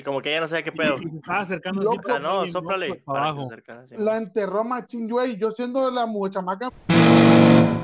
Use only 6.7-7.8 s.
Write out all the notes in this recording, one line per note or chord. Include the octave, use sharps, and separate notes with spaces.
A#2 E3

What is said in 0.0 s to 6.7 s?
como que ella no sabe qué pedo. Estaba acercando Loco. así, Ah, no, y sóplale. para abajo. se acercara, sí. la enterró machín, güey. Yo siendo la muchamaca